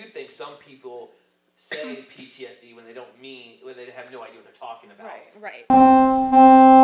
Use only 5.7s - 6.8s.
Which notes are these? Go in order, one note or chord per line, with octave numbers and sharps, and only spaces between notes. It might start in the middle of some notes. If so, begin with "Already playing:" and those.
Already playing: C4
C4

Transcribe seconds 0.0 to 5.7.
think some people say PTSD when they don't mean when they have no idea what they're talking about, Right. Right.